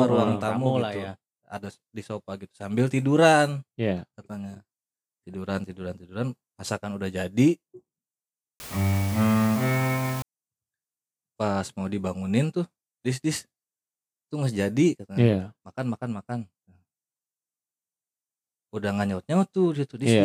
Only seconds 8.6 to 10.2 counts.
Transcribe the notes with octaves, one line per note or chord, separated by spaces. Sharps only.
G2
A2
C3